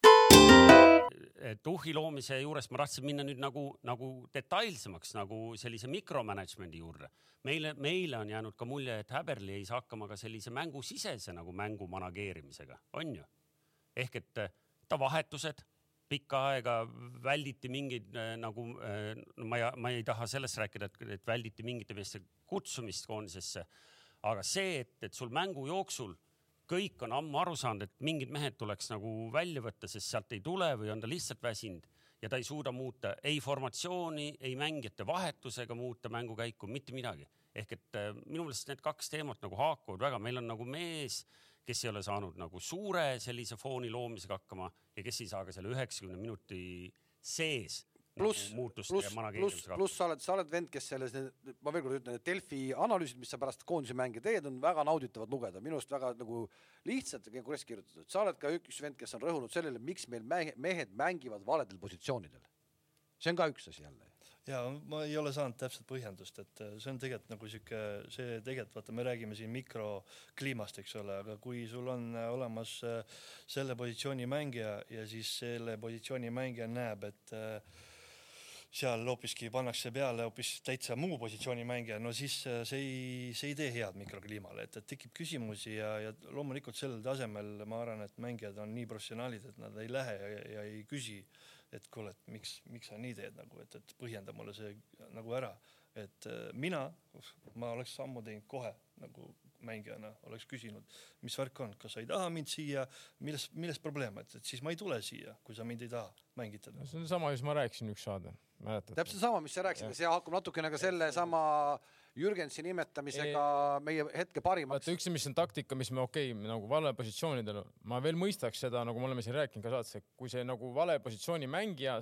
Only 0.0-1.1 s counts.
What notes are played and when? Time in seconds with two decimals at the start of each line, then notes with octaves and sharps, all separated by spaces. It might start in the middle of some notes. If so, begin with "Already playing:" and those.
0.04 A4 B4 C6
0.30 D2 G4 C5
0.49 F2 A#4
0.69 E4 B4 D#5 F5 F#6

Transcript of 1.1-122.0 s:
tuhhi loomise juures, ma tahtsin minna nüüd nagu, nagu detailsemaks nagu sellise mikromanagement'i juurde. meile, meile on jäänud ka mulje, et Häberli ei saa hakkama ka sellise mängusisese nagu mängu manageerimisega, on ju? ehk et ta vahetused pikka aega välditi mingeid äh, nagu äh, ma ei, ma ei taha sellest rääkida, et, et välditi mingite meeste kutsumist koondisesse. aga see, et, et sul mängu jooksul kõik on ammu aru saanud, et mingid mehed tuleks nagu välja võtta, sest sealt ei tule või on ta lihtsalt väsinud ja ta ei suuda muuta ei formatsiooni, ei mängijate vahetusega muuta mängukäiku, mitte midagi. ehk et äh, minu meelest need kaks teemat nagu haakuvad väga, meil on nagu mees kes ei ole saanud nagu suure sellise fooni loomisega hakkama ja kes ei saa ka selle üheksakümne minuti sees pluss nagu, pluss, pluss, pluss sa oled, sa oled vend, kes selles, ma veel kord ütlen, et Delfi analüüsid, mis sa pärast koondise mänge teed, on väga nauditavad lugeda, minu arust väga nagu lihtsalt ja korrektselt kirjutatud. sa oled ka üks vend, kes on rõhunud sellele, miks meil mehed mängivad valedel positsioonidel. See on ka üks asi jälle. Ja ma ei ole saanud täpset põhjendust, et äh, see on tegelikult nagu sihuke, see tegelikult vaata, me räägime siin mikrokliimast, eks ole, aga kui sul on äh, olemas äh, selle positsiooni mängija ja siis selle positsiooni mängija näeb, et seal hoopiski pannakse peale hoopis täitsa muu positsiooni mängija, no siis see ei, see ei tee head mikrokliimale, et, et tekib küsimusi ja, ja loomulikult sellel tasemel ma arvan, et mängijad on nii professionaalid, et nad ei lähe ja, ja ei küsi et kuule, et miks, miks sa nii teed nagu, et, et põhjenda mulle see nagu ära, et äh, mina, ma oleks sammu teinud kohe nagu mängijana, oleks küsinud, mis värk on, kas sa ei taha mind siia, milles, milles probleem, et, et siis ma ei tule siia, kui sa mind ei taha mängitada. see on sama, mis ma rääkisin üks saade, mäletad? täpselt sama, mis sa rääkisid, see haakub natukene ka sellesama Jürgensi nimetamisega ei, meie hetke parimaks. vaata üks, mis on taktika, mis me okei okay,, nagu vale positsioonidel, ma veel mõistaks seda, nagu me oleme siin rääkinud ka saates, et kui see nagu vale positsiooni mängija,